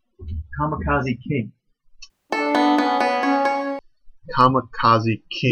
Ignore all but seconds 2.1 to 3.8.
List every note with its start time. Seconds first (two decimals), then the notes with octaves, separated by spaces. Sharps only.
2.32 D4 A4
2.55 B3
2.78 B3 C#4
3.00 B3
3.23 C#4 C#5
3.45 C#5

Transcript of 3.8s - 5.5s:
Kamikaze King.